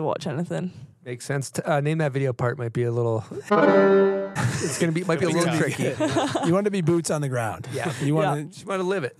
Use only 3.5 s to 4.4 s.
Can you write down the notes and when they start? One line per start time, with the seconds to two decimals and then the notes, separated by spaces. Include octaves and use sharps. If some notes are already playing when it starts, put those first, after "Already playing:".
3.51 G#3
3.56 E3
3.61 D4
3.66 G3